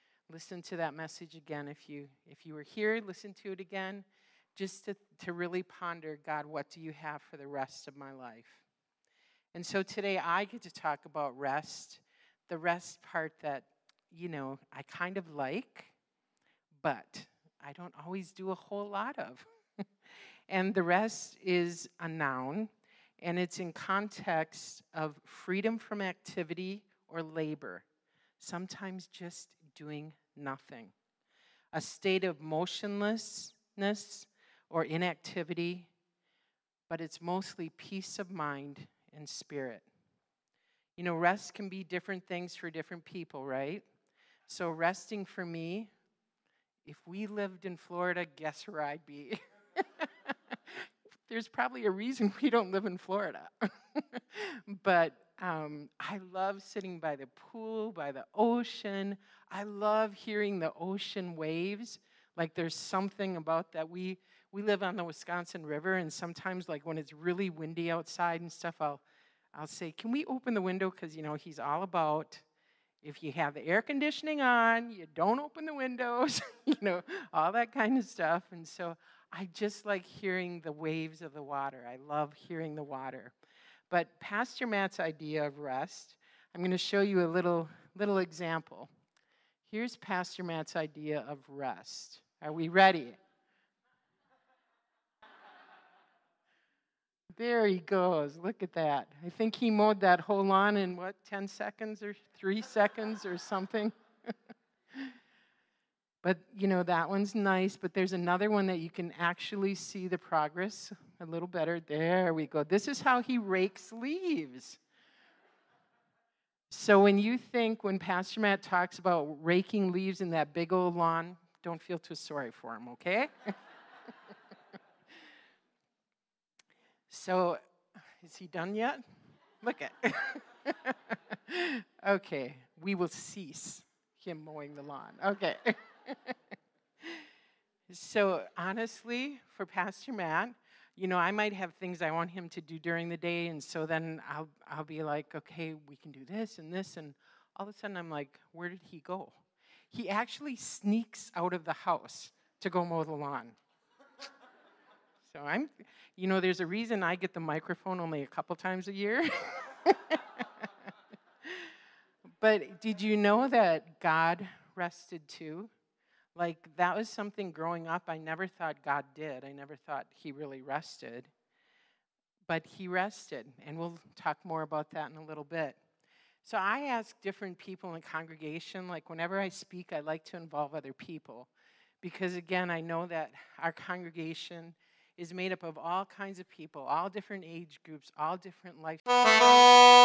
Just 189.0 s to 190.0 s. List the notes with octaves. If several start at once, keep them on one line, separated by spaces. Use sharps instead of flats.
B3
A3
B3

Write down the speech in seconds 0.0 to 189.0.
listen to that message again. If you if you were here listen to it again just to, to really ponder god what do you have for the rest of my life? And so today i get to talk about rest the rest part that you know i kind of like but i don't always do a whole lot of. And the rest is a noun and it's in context of freedom from activity or labor sometimes just doing nothing. A state of motionlessness or inactivity, but it's mostly peace of mind and spirit. You know, rest can be different things for different people, right? So, resting for me, if we lived in Florida, guess where I'd be? There's probably a reason we don't live in Florida. but um, I love sitting by the pool, by the ocean. I love hearing the ocean waves. Like there's something about that. We we live on the Wisconsin River, and sometimes like when it's really windy outside and stuff, I'll I'll say, "Can we open the window?" Because you know he's all about if you have the air conditioning on, you don't open the windows, you know, all that kind of stuff. And so I just like hearing the waves of the water. I love hearing the water. But Pastor Matt's idea of rest, I'm going to show you a little, little example. Here's Pastor Matt's idea of rest. Are we ready? There he goes. Look at that. I think he mowed that whole lawn in what, 10 seconds or three seconds or something? but you know, that one's nice, but there's another one that you can actually see the progress a little better. There we go. This is how he rakes leaves. So when you think, when Pastor Matt talks about raking leaves in that big old lawn, don't feel too sorry for him, okay? so, is he done yet? Look at. okay, we will cease him mowing the lawn. Okay. so, honestly, for Pastor Matt, you know, I might have things I want him to do during the day, and so then I'll, I'll be like, okay, we can do this and this, and all of a sudden I'm like, where did he go? He actually sneaks out of the house. to go mow the lawn. So I'm, you know, there's a reason I get the microphone only a couple times a year. but did you know that God rested too? Like, that was something growing up I never thought God did. I never thought He really rested. But He rested, and we'll talk more about that in a little bit. So I ask different people in the congregation, like, whenever I speak, I like to involve other people. Because again, I know that our congregation is made up of all kinds of people, all different age groups, all different life